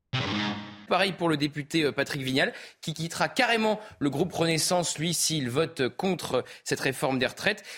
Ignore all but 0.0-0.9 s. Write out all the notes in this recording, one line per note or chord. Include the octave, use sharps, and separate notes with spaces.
C3
E2
G2
G#2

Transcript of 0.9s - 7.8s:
Pareil pour le député euh, Patrick Vignal qui quittera carrément le groupe Renaissance lui s'il vote contre cette réforme des retraites.